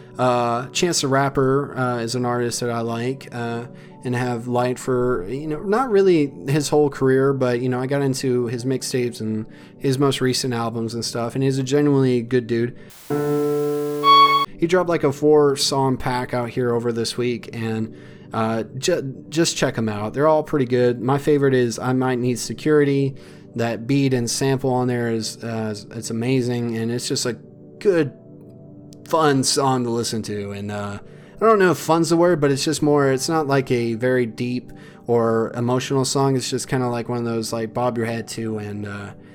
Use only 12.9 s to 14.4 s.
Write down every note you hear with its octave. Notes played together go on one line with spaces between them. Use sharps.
D3
C#6